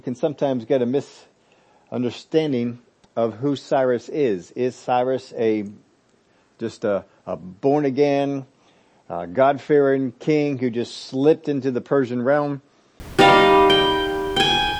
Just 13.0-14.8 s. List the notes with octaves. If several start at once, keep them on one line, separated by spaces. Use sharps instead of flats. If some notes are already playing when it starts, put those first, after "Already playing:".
G3 D#4 D#5 F5
G5
G5 G#5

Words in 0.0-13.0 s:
can sometimes get a misunderstanding of who Cyrus is. Is Cyrus a, just a, a born again, God-fearing king who just slipped into the Persian realm?